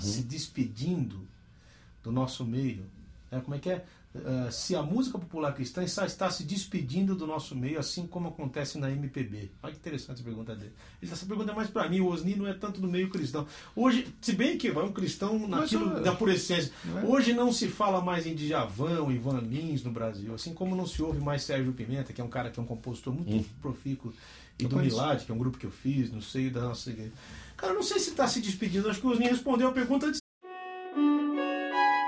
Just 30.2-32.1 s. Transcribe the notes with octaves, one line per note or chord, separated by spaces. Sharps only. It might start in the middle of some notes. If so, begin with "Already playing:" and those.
F#4
D4
F#4 C#5
G#5 B5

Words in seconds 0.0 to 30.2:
se despedindo do nosso meio. Né? Como é que é? Ah, se a música popular cristã está, está se despedindo do nosso meio, assim como acontece na MPB. Olha que interessante essa pergunta dele. Ele- Essa pergunta é mais para mim, o Osni não é tanto do meio cristão. Hoje, se bem que é um cristão naquilo ah, da pura essência. não é? Hoje não se fala mais em Djavão, Ivan Lins no Brasil, assim como não se ouve mais Sérgio Pimenta, que é um cara que é um compositor muito profícuo, e Eu do conheço. Milad, que é um grupo que eu fiz, no seio da nossa igreja. Cara, não sei se está se despedindo, acho que o Osni respondeu a pergunta antes